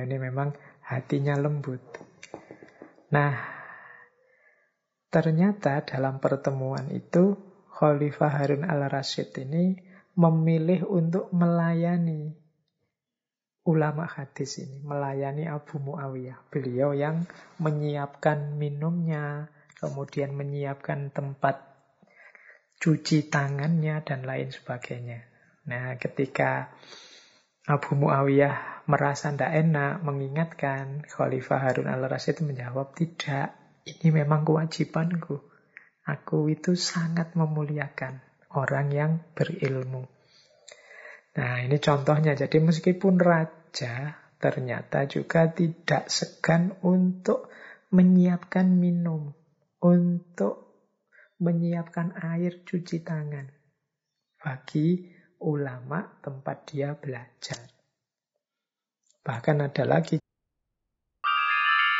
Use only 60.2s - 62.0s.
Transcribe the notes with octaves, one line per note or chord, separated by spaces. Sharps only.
D6 D#6 F6 G6 D7 F7
G#6 D7 E7
G#6 A6 C7 D#7
E6 G#6 A6 F#7
F6 G#6 C7 C#7 F7 F#7